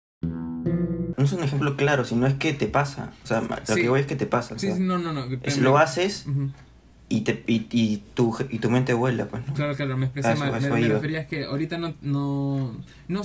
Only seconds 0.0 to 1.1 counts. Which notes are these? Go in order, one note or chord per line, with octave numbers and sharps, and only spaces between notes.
E2
B1 E3 F3